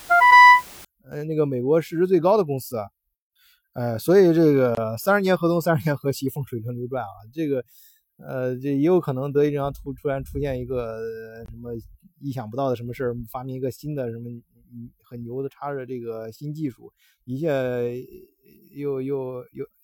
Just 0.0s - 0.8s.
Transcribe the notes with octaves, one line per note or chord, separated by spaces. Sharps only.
F5
B5
B5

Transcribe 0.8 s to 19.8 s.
呃，那个美国市值最高的公司，啊呃，所以这个三十年河东，三十年河西，风水轮流转啊，这个，呃，这也有可能德意志突突然出现一个什么意想不到的什么事儿，发明一个新的什么。嗯，很牛的，插着这个新技术，一下又又又